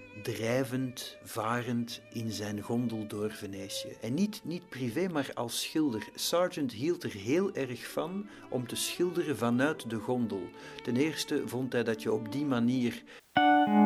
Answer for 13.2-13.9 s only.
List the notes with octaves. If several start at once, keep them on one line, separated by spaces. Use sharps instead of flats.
D4 F#5
G#3